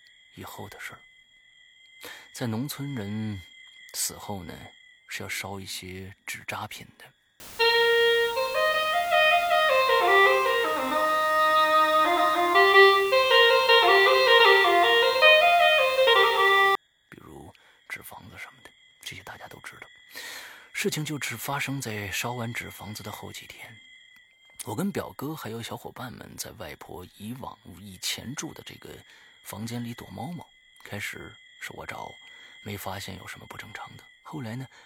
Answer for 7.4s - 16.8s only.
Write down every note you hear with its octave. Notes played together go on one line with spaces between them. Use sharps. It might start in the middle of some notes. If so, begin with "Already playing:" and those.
A#4
C5
D#5
D#5
F5
D#5
F5
D#5
C5
A#4
F4
G4
C5
A#4
D#4
C4
D#4
F4
D#4
F4
G4
G4
C5
A#4
C5
A#4
F4
G4
C5
A#4
A#4
G4
F4
A#4
C5
C5
D#5
F5
D#5
C5
C5
A#4
G4
A#4
G4